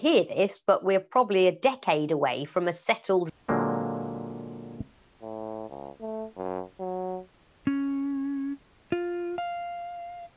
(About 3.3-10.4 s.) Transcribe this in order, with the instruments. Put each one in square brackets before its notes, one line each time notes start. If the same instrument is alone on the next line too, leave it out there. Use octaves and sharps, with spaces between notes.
[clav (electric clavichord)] A#2 D3 F#3 G#3 A#3 C4
[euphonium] A2
C#2
A3
F#2
F#3
[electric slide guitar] C#4
F4
F5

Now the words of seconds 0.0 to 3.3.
hear this, but we're probably a decade away from a settled